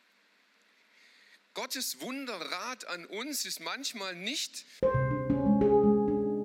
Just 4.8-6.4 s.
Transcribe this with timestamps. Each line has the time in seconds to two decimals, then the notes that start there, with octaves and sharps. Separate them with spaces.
4.83 C5
4.94 C3
5.11 D4
5.30 C#4
5.46 G#3
5.61 G#4
5.84 G#3
6.08 D4